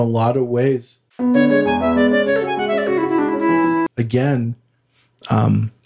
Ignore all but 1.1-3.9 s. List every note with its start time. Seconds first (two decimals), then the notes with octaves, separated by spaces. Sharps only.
1.19 B3
1.34 D3 C#5
1.50 G#3 C#5
1.65 E2 G#5
1.80 B3 E5
1.96 G#3 D5
2.11 C#4 D5
2.26 C#3 C#5
2.36 A4
2.42 F#4 G#5
2.57 G#3 F#5
2.68 E5
2.72 C#4
2.78 D5
2.87 C#3 F#4
2.98 E4
3.03 F#4
3.09 E4
3.18 G#3 D4
3.28 E4
3.33 C#4
3.38 E4
3.49 E3
3.64 E3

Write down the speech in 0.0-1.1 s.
lot of ways